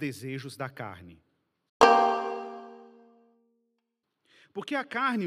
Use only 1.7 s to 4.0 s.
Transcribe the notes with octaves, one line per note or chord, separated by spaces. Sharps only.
A#3 G4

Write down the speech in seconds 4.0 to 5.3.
Porque a carne